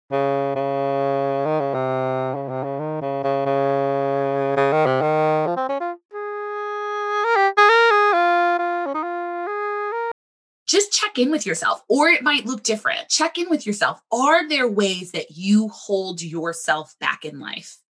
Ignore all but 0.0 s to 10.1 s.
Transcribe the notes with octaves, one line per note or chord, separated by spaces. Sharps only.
C#3
C#3
D#3
C#3
C3
C#3
C3
C#3
D#3
C#3
C#3
C#3
C#3
D#3
C3
D#3
F3
C4
C#4
F4
G#4
A#4
G4
G#4
A#4
G#4
F4
F4
C#4
D#4
F4
G#4
A#4